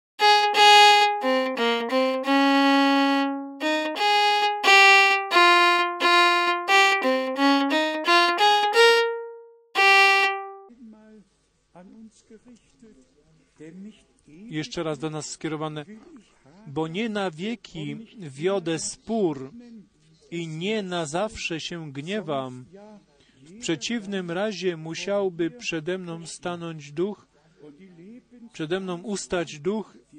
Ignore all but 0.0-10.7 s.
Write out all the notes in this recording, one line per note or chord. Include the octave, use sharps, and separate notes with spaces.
G#4
G#4
C4
A#3
C4
C#4
D#4
G#4
G4
F4
F4
G4
C4
C#4
D#4
F4
G#4
A#4
G4